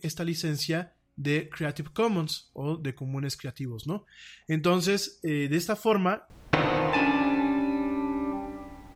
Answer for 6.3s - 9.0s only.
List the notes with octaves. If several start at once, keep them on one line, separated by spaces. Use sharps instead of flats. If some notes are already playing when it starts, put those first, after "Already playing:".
D3 D#3 F3 B3 C4
G3 C#4 D4 G#5 A5